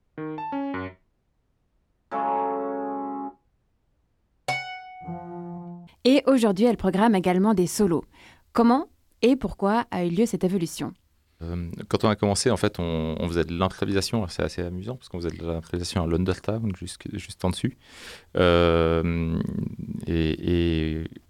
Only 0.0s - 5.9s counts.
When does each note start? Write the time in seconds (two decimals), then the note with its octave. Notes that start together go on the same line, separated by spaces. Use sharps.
0.18 D#3
0.38 A5
0.52 C#4
0.74 F#2
2.11 C#3 F#3 G#3 A4
4.48 F#5
5.04 F3